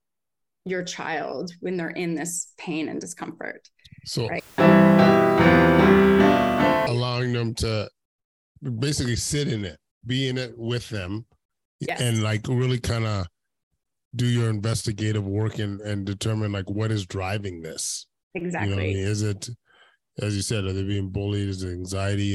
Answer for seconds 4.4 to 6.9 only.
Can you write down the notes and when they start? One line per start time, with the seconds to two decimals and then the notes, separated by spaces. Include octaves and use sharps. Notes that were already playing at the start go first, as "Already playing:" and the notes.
4.58 G2 E3 G3 C4 E4
4.98 B2 B3 E4 G4
5.38 E2 C3 F3 B3
5.78 D2 C3 G3
6.18 B2 A3 D4 F4
6.58 D3 A3 C4